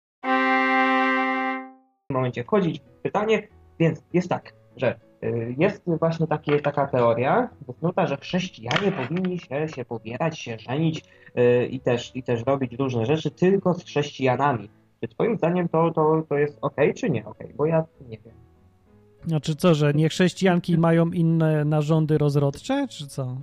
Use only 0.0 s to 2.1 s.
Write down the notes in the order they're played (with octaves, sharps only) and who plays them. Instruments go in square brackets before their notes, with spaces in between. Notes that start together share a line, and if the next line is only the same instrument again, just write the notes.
[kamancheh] C4 G4